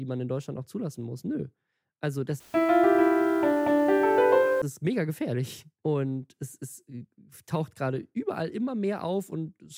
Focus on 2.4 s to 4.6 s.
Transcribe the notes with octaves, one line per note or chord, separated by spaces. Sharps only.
E4
F4
G4
E4
D4
D4
G4
A4
B4
C5